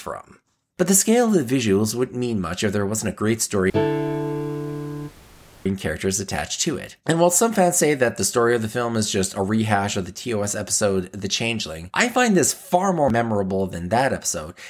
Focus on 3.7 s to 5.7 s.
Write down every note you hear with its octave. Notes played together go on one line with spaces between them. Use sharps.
D3 E4 A4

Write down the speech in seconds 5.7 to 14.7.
and characters attached to it. And while some fans say that the story of the film is just a rehash of the TOS episode The Changeling, I find this far more memorable than that episode,